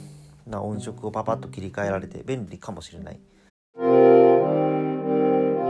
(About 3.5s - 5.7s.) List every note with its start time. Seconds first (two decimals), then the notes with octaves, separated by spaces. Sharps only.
3.76 C3 F3 C4 F4 A#4
4.35 D#3 G3 C4
4.94 D#3 G3 C4
5.52 C3 F3 C4 F4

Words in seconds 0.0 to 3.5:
な音色をパパッと切り替えられて便利かもしれない。